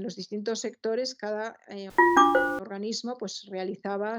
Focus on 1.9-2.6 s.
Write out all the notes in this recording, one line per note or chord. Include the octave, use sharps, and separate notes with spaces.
F4
D4 D6
C5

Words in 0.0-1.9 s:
los distintos sectores, cada eh,